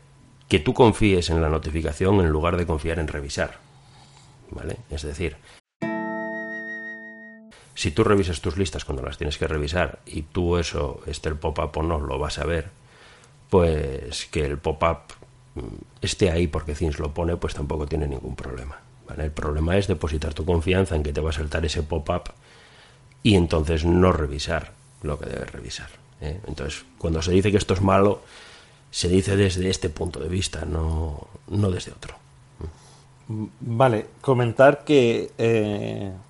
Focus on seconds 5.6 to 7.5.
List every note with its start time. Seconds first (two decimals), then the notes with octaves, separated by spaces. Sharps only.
5.82 A3 E4 A#6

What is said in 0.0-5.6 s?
que tú confíes en la notificación en lugar de confiar en revisar. ¿Vale? Es decir,